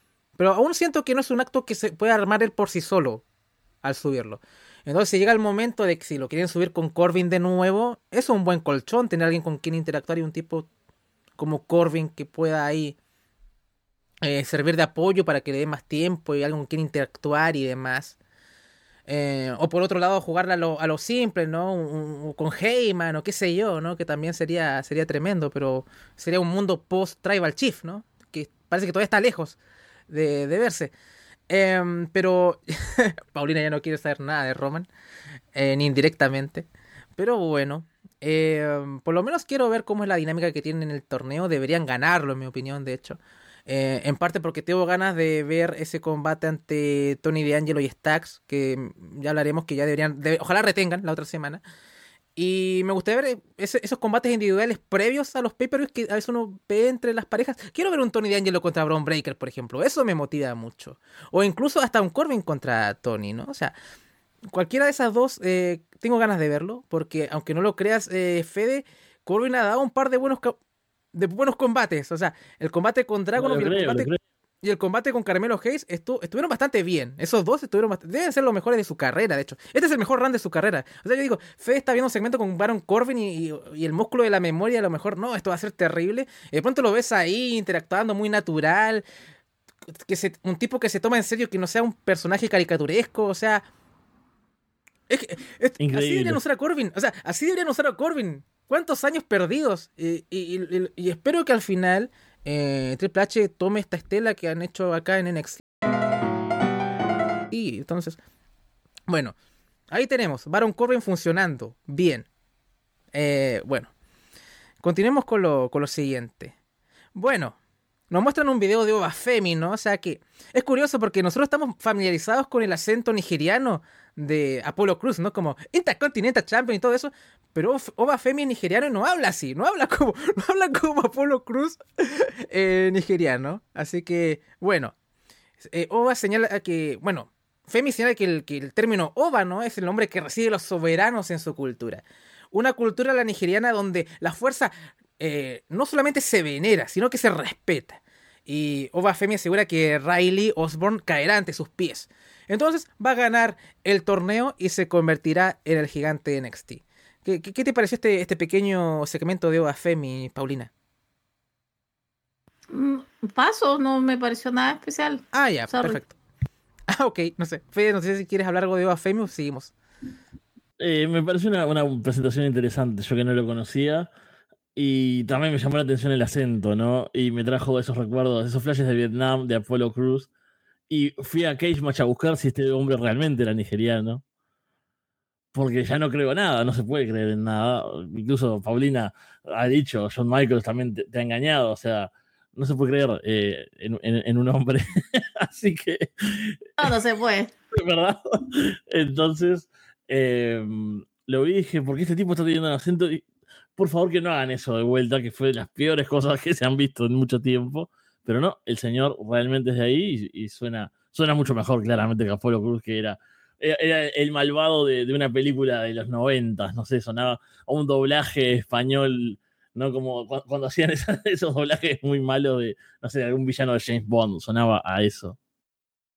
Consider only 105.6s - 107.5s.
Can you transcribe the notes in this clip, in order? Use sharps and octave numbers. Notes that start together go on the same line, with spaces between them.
B2 G#3 E5
F5
E5
F5
A2 F#3
F5
B2 G3 F#5
G5
A2 F3 G#3 F#5
F5
E5
F5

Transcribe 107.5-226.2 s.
Entonces, bueno, ahí tenemos Baron Corbin funcionando bien. Eh, bueno, continuemos con lo, con lo siguiente. Bueno, nos muestran un video de Oba Femi, ¿no? O sea que es curioso porque nosotros estamos familiarizados con el acento nigeriano de Apolo Cruz, ¿no? Como Intercontinental Champion y todo eso. Pero Oba Femi nigeriano no habla así, no habla como, no habla como Apolo Cruz eh, nigeriano. Así que, bueno, eh, Oba señala que, bueno, Femi señala que el, que el término Oba, ¿no? Es el nombre que recibe los soberanos en su cultura. Una cultura la nigeriana donde la fuerza eh, no solamente se venera, sino que se respeta. Y Oba Femi asegura que Riley Osborne caerá ante sus pies. Entonces va a ganar el torneo y se convertirá en el gigante NXT. ¿Qué, te pareció este, este pequeño segmento de Oba Femi, Paulina? Mm, paso, no me pareció nada especial. Ah, ya, perfecto. Ah, ok, no sé. Fede, no sé si quieres hablar algo de Oba Femi o seguimos. Eh, me pareció una, una presentación interesante, yo que no lo conocía. Y también me llamó la atención el acento, ¿no? Y me trajo esos recuerdos, esos flashes de Vietnam, de Apollo Cruz. Y fui a Cage Match a buscar si este hombre realmente era nigeriano. Porque ya no creo nada, no se puede creer en nada. Incluso Paulina ha dicho, John Michaels también te, ha engañado, o sea, no se puede creer eh, en, un hombre. Así que. No, no se puede. ¿Verdad? Entonces, eh, lo vi y dije, ¿por qué este tipo está teniendo un acento? por favor que no hagan eso de vuelta, que fue de las peores cosas que se han visto en mucho tiempo. Pero no, el señor realmente es de ahí y, suena, suena mucho mejor claramente que Apolo Cruz, que era, era el malvado de, una película de los noventas, no sé, sonaba a un doblaje español no como cuando hacían esos doblajes muy malos de, no sé, algún villano de James Bond, sonaba a eso.